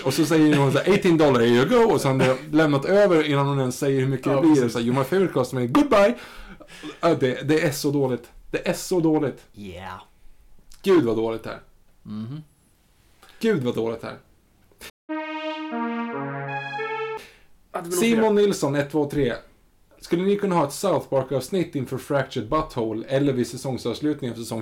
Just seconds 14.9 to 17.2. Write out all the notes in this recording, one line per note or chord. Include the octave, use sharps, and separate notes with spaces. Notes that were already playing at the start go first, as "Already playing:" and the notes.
D#4
A#3
C#3
G#5
A4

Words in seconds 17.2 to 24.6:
Simon! Nilsson, 1, 2, 3. Skulle ni kunna ha ett South Park-avsnitt inför Fractured Butthole eller vid säsongsavslutningen för säsong